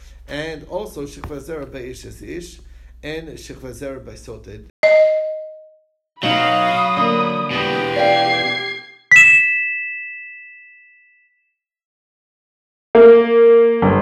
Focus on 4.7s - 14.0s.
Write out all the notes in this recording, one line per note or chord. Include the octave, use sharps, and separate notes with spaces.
D#5
B2 F#3 D#4 F5 B5 D#6
D3 A#3
B2 E3 G4
D5 F5 G5 G#6 C7
B6 E7
A#3
G1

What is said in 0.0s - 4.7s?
and also shikva zer b'ish ish, and shikva zer b'soted.